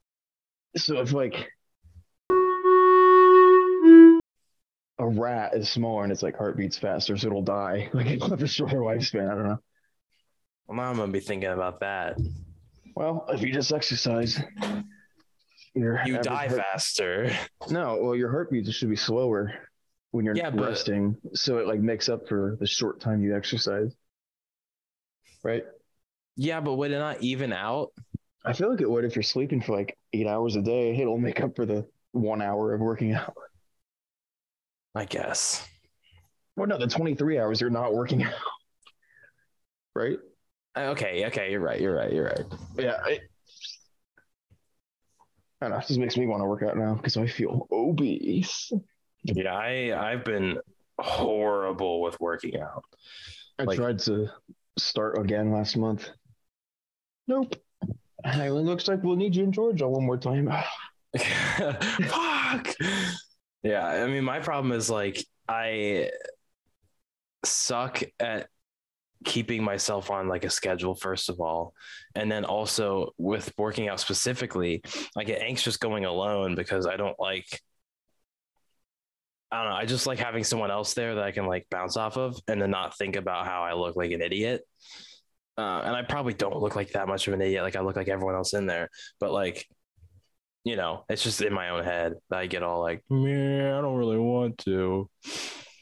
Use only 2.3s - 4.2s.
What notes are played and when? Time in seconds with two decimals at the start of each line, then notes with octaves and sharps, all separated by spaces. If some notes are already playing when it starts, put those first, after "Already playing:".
Already playing: F#4
2.61 F#4
3.80 E4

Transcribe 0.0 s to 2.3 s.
so if like